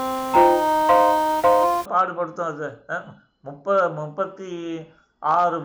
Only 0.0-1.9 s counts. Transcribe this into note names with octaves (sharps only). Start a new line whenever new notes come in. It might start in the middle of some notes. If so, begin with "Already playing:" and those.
Already playing: C4
D#4 F4 C5 G5 A#5
C5 F5 C6
D#4 C5 F5 C6
F4